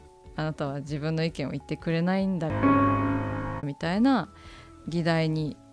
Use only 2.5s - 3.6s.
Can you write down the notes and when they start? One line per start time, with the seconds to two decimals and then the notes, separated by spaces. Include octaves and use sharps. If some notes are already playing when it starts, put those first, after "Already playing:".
Already playing: G#1 G#2
2.63 C#4